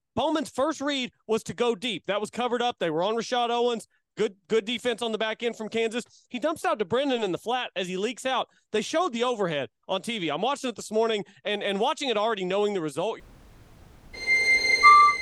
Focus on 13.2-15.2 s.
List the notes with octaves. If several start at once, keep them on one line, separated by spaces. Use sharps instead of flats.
C7
D6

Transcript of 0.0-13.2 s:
Bowman's first read was to go deep. That was covered up. They were on Rashad Owens. Good, good defense on the back end from Kansas. He dumps out to Brennan in the flat as he leaks out. They showed the overhead on TV. I'm watching it this morning and and watching it already knowing the result.